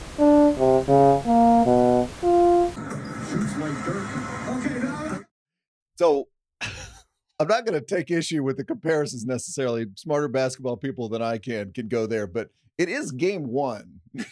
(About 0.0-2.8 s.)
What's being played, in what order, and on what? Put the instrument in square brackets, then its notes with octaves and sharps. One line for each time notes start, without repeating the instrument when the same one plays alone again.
[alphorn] D4
C3
C#3
A#3
B2
F4